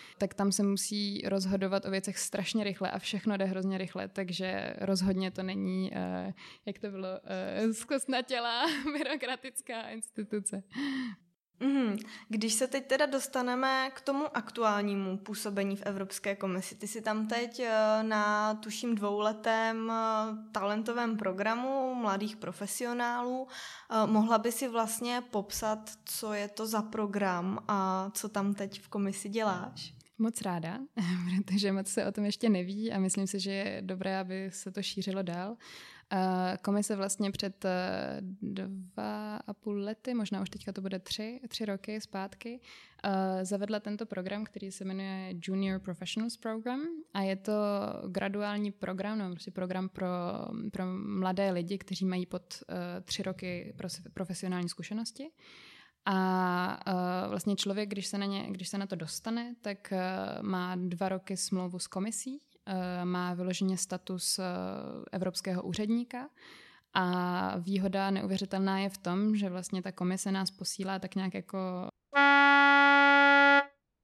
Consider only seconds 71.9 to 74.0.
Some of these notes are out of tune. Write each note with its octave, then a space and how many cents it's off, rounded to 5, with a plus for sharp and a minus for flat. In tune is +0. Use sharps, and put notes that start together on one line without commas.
C#4 +30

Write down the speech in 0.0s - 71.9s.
tak tam se musí rozhodovat o věcech strašně rychle a všechno jde hrozně rychle, takže rozhodně to není, eh, jak to bylo, eh, zkostnatělá byrokratická instituce. Mm, když se teď teda dostaneme k tomu aktuálnímu působení v Evropské komisi, ty si tam teď eh, na tuším dvouletém eh, talentovém programu mladých profesionálů. Eh, mohla by si vlastně popsat, co je to za program a co tam teď v komisi děláš? Moc ráda, protože moc se o tom ještě neví a myslím si, že je dobré, aby se to šířilo dál. Komise vlastně před eh, dva a půl lety, možná už teďka to bude tři, tři roky zpátky, eh, zavedla tento program, který se jmenuje Junior Professionals Program a je to graduální program, no prostě program pro, pro mladé lidi, kteří mají pod eh, tři roky profesionální zkušenosti. A vlastně člověk, když se, na ně, když se na to dostane, tak má dva roky smlouvu s komisí Eh, má vyloženě status eh, evropského úředníka. A výhoda neuvěřitelná je v tom, že vlastně ta komise nás posílá tak nějak jako